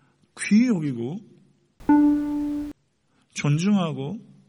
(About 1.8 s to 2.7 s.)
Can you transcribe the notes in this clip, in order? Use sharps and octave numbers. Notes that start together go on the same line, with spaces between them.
D4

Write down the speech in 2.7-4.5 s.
존중하고